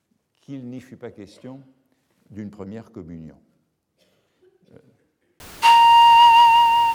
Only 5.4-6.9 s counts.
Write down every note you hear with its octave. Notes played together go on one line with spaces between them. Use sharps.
A#5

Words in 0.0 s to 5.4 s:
qu'il n'y fût pas question d'une première communion. Euh,